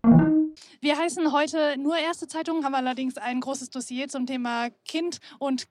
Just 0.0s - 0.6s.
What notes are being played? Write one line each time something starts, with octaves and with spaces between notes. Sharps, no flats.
A#3
E3
D#4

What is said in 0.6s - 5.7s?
Wir heißen heute nur erste Zeitung, haben allerdings ein großes Dossier zum Thema Kind und